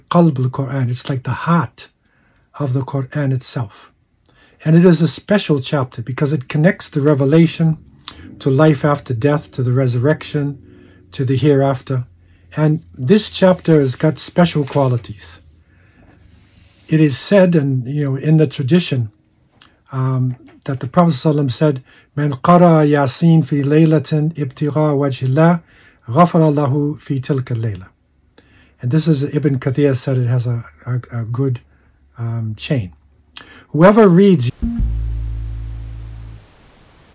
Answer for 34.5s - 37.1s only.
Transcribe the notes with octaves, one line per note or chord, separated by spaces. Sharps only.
A#3
A1